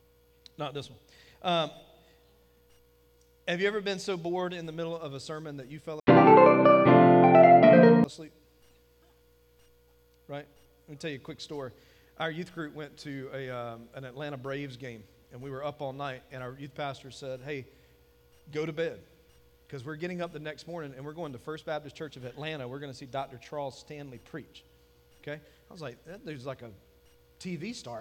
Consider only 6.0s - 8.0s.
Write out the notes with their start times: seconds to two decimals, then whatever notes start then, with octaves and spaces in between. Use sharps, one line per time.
6.08 C3 E3 G3 D4 F4
6.17 G4
6.27 A4
6.37 C5
6.46 D5
6.65 D5
6.85 C3 F3 A3 D4 F4
7.24 G5
7.35 E5
7.43 F5
7.63 D3 F3 A#3 E5
7.73 C5
7.83 A#4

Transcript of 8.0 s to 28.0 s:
asleep? Right? Let me tell you a quick story. Our youth group went to a, um, an Atlanta Braves game, and we were up all night, and our youth pastor said, Hey, go to bed. Because we're getting up the next morning and we're going to First Baptist Church of Atlanta. We're going to see Dr. Charles Stanley preach. Okay? I was like, that dude's like a TV star.